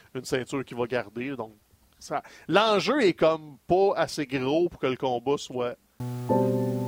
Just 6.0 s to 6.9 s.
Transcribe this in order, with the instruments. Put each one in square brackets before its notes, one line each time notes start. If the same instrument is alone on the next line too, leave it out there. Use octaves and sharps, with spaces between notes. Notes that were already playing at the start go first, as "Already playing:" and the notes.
Already playing: [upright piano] B2
B2 G3 C4 A5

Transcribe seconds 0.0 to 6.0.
une ceinture qu'il va garder. Donc, ça- l'enjeu est comme pas assez gros pour que le combat soit